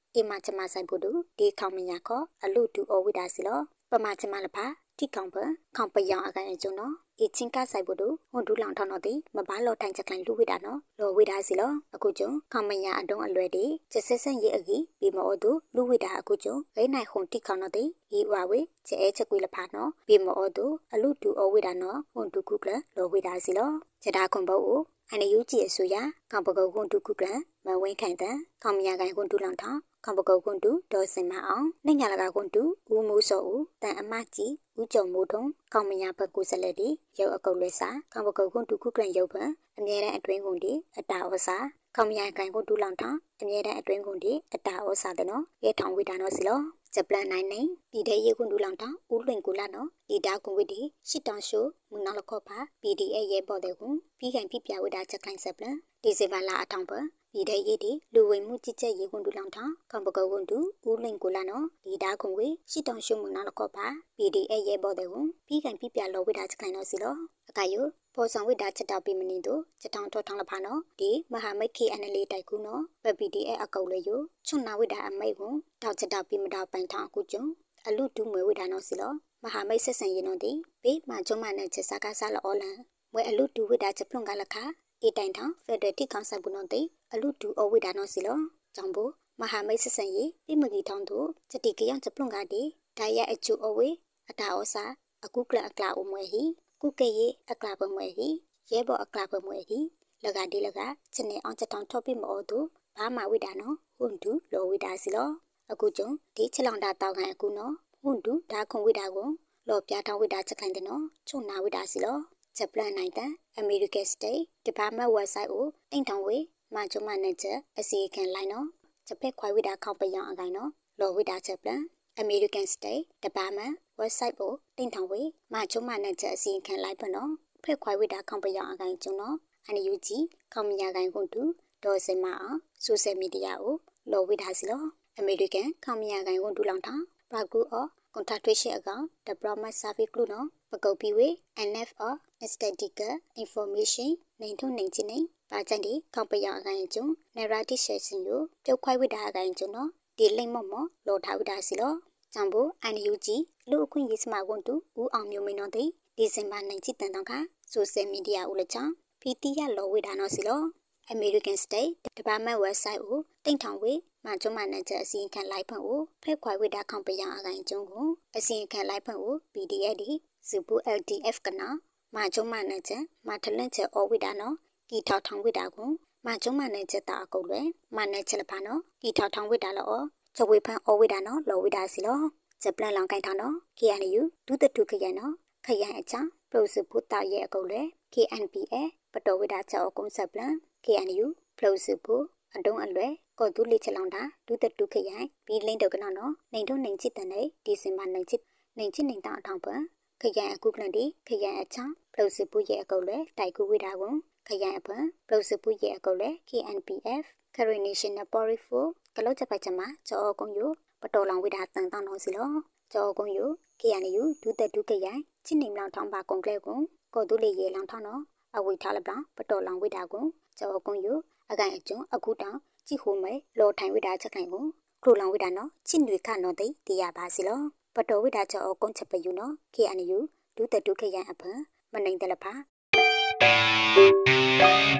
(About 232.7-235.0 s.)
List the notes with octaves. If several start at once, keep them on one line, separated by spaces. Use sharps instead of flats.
A4 F#5 G5
A2 D5 F#5
G4 D5
C3
C#3 D5 D#5 F#5 D#6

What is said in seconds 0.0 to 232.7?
အမချမဆိုင်ဖို့တို့ဒီခေါမညာခောအလူတူအဝိတာစီလောပမချမလဖာတိကောင်ပခေါပယောင်အကိုင်အကျုံနော်အချင်းကဆိုင်ဖို့တို့ဟွန်ဒူလောင်ထောင်းတော့ဒီမဘာလောထိုင်ချက်ကိုင်လူဝိတာနော်လောဝိတာစီလောအခုကျုံခေါမညာအတုံးအလွယ်ဒီချက်ဆက်ဆန်ရဲ့အကြီးပြီးမောတို့လူဝိတာအခုကျုံဂိနိုင်ဟုန်တိခေါနော်ဒီဤဝဝေချဲအဲချက်ကွေလဖာနော်ပြီးမောတို့အလူတူအဝိတာနော်ဟွန်ဒူကုကလလောဝိတာစီလောချက်တာခွန်ဘုတ်ကိုအန်ယူကြည့်အဆိုရကောင်ပကုတ်ကွန်တူကုကလမဝင်းခိုင်တန်ကောင်မရကိုင်ကွန်တူလောင်ထောင် ကောင်ပကုတ်ကွန်တူဒေါ်စင်မအောင်နှညာလကကွန်တူဦးမိုးစောဦးတန်အမကြီးဦးကျော်မိုးထုံကောင်မရဘက်ကိုဆက်လက်ဒီရုပ်အကုတ်လွဲစာကောင်ပကုတ်ကွန်တူကုကလရုပ်ပံအမြဲတမ်းအတွင်းကွန်ဒီအတာဝစာကောင်မရကိုင်ကွန်တူလောင်ထောင်အမြဲတမ်းအတွင်းကွန်ဒီအတာဝစာတဲ့နော်ရဲထောင်ဝိတာနော်စီလော ဂျပလန်နိုင်နိုင်ပြည်တဲ့ရေကွန်ဒူလောင်တောင်ဦးလွင်ကူလာနော်ဒီတာကွန်ဝစ်ဒီရှစ်တောင်ရှိုမုန်နောက်လခော့ပါ PDA ရဲပေါ်တဲ့ကွန်ပြီးခိုင်ပြပြဝိတာချက်ခိုင်ဆက်ပလန်ဒီဇေဘာလာအထောင်ပ ပြည်တဲ့ရေဒီလူဝင်မှုကြည်ချက်ရေကွန်ဒူလောင်တောင်ကံပကောကွန်ဒူဦးလွင်ကူလာနော်ဒီတာကွန်ဝစ်ရှစ်တောင်ရှိုမုန်နောက်လခော့ပါ PDA ရဲပေါ်တဲ့ကွန်ပြီးခိုင်ပြပြလောဝိတာချက်ခိုင်နော်စီလော အကယိုပေါ်ဆောင်ဝိတာချက်တောက်ပြီးမနေတော့ချက်တောင်ထောထောင်းလဖာနော်ဒီမဟာမိတ် KNL တိုက်ကူနော်ပ PDA အကောက်လေယိုချွန်နာဝိတာအမိတ်ကွန်တောက်ချက်တောက်ပြီးမတောက်ပိုင်ထောင်းအခုကျုံ အလူတူမွေဝိဒါနောစီလောမဟာမိတ်ဆက်ဆံရင်တော့ဒီဘေးမှာကျုံမနဲ့ချက်စားကားစားလောလန်မွေအလူတူဝိဒါချက်ပလုံကလခအေတိုင်ထောင်ဖက်ဒရယ်တိကောင်ဆက်ဘူးနော်တိအလူတူအဝိဒါနောစီလောကြောင့်ဘူးမဟာမိတ်ဆက်ဆံရေးပြမကြီးထောင်းတို့ချက်တိကရချက်ပလုံကဒီဒါရအချူအဝေးအတာဩစာအခုကလအကလာအမွေဟီကုကေယေအကလာပမွေဟီရဲဘောအကလာပမွေဟီလကဒီလကချက်နေအောင်ချက်တောင်ထော့ပြမောတူဘာမဝိဒါနောဟွန်တူလောဝိဒါစီလောအခုကျုံဒီချက်လောင်တာတောက်ခံအခုနော်ဟွန်တူဒါခုံဝိတာကိုလော်ပြထောင်းဝိတာချက်ခိုင်တယ်နော်ချုံနာဝိတာစီလောဂျပန်နိုင်တဲ့ အမေရိကန်စတိတ်ဒီပါမတ်ဝက်ဆိုက်ကိုတိန့်ထောင်ဝေမာချုံမနဲ့ချက်အစီခံလိုက်နော်ဂျပက်ခွိုင်ဝိတာခောက်ပယောင်အကိုင်နော်လော်ဝိတာချက်ပလန်အမေရိကန်စတိတ်ဒီပါမတ်ဝက်ဆိုက်ကိုတိန့်ထောင်ဝေမာချုံမနဲ့ချက်အစီခံလိုက်ပနော်ဖက်ခွိုင်ဝိတာခောက်ပယောင်အကိုင်ကျုံနော်အန်ယူဂျီခေါမညာကိုင်ကွန်တူဒေါ်စင်မအောင်ဆိုရှယ်မီဒီယာကိုလော်ဝိတာစီလောအမေရိကန်ခေါမညာကိုင်ကွန်တူလောင်ထောင်ဘာကူအော contractation account the promise service ကလို့နော်ပကုတ်ပြီးဝေ NF or statistical information နိုင်ထုံနိုင်ချင်းနေပါကြတဲ့ခေါပရအကိုင်ကျုံ narrative session ကိုပြုတ်ခွိုက်ဝိတာအကိုင်ကျုံနော်ဒီလိမ့်မော့မော့လော်ထားဝိတာစီလော ကြံဖို့ NUG လူအခွင့်ရေးစမကွန်တူဦးအောင်မျိုးမင်းတို့တဲ့ဒီဇင်ဘာနိုင်ချစ်တန်တော့က social media ဦးလက်ချောင်းဖီတီရလော်ဝိတာနော်စီလော American State Department website ကိုတိန့်ထောင်ဝေ မကျုံမနဲ့ချက်အစီအခံလိုက်ဖွင့်ကိုဖက်ခွိုင်ဝိတာခေါင်ပရအကိုင်ကျုံကိုအစီအခံလိုက်ဖွင့်ကို PDF ဒီ စပူ LDF ကနာ မကျုံမနဲ့ချက်မထလန့်ချက်အော်ဝိတာနော်ကီထောက်ထောင်ဝိတာကိုမကျုံမနဲ့ချက်တာအကုတ်လွယ်မနဲ့ချက်လဖာနော်ကီထောက်ထောင်ဝိတာလောချက်ဝေဖန်အော်ဝိတာနော်လော်ဝိတာစီလော ချက်ပလန်လောင်ကိုင်ထောင်နော် KNU ဒုတတုခရနော် ခရန်အချာပရိုစဖူတာရဲ့အကုတ်လွယ် KNPA ပတော်ဝိတာချက်အကုန်းဆက်ပလန် KNU ဖလိုစုဖို့အတုံးအလွယ် ကောတူလိချလောင်တာဒုတတုခရိုင်ပြီးလိမ့်တော့ကနော်နော်နေတော့နေချစ်တဲ့နေဒီစင်မနေချစ်နေချစ်နေတာအထောင်ပန်ခရိုင်အခုကလန်ဒီခရိုင်အချောင်းဖလိုစုဖို့ရဲ့အကုတ်လဲတိုက်ကူဝိတာကွန် ခရိုင်အပန်ဖလိုစုဖို့ရဲ့အကုတ်လဲ KNPF Karen National Party for ကလောချက်ပိုက်ချမှာကြောအကုံယ ပတော်လောင်ဝိတာတန်တောင်းတော်စီလောကြောအကုံယ KNU ဒုတတုခရိုင်ချစ်နေမလောင်ထောင်းပါကွန်ကလဲကွန် ကောတူလိရေလောင်ထောင်းတော့အဝိထားလပပတော်လောင်ဝိတာကွန်ကြောအကုံယအကိုင်အကျုံအခုတောင် ကြည့်ဟိုမဲလော်ထိုင်ဝိတာချက်ခိုင်ကိုခလိုလောင်ဝိတာနော်ချစ်နွေခနော်တိတရပါစီလော ပတော်ဝိတာချောကုန်းချက်ပယူနော် KNU ဒုတတုခရန်အဖန်မနိုင်တလဖာ